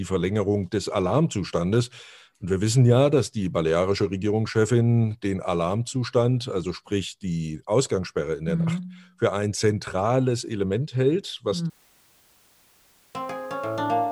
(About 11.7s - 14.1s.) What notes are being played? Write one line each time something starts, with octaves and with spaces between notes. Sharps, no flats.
C4
G#4
C#4
A2
D4
A#3